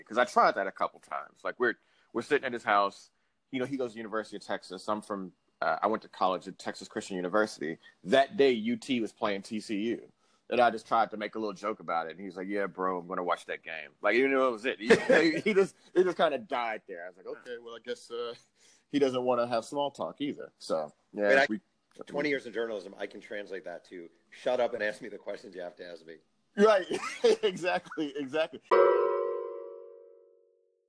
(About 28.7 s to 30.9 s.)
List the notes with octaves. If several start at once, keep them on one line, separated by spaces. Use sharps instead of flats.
F4 F#4 G#4 A#4 B4 C#5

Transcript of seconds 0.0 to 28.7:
Because I tried that a couple times. Like we're we're sitting at his house. You know, he goes to University of Texas. I'm from. Uh, I went to college at Texas Christian University. That day, UT was playing TCU that I just tried to make a little joke about it. And he's like, "Yeah, bro, I'm going to watch that game." Like, you know, it was it. He, he just it just kind of died there. I was like, "Okay, well, I guess uh, he doesn't want to have small talk either." So yeah, I, we, twenty years in journalism, I can translate that to "shut up and ask me the questions you have to ask me." Right, exactly, exactly.